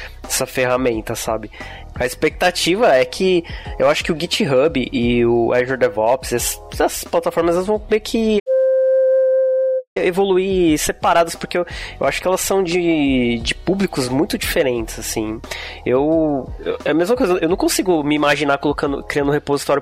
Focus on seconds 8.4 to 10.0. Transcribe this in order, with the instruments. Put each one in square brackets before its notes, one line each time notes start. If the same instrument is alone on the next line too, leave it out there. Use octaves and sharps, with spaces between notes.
[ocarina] C5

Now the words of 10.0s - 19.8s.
evoluir separadas, porque eu, eu acho que elas são de, de públicos muito diferentes, assim. Eu, eu, É a mesma coisa, eu não consigo me imaginar colocando, criando um repositório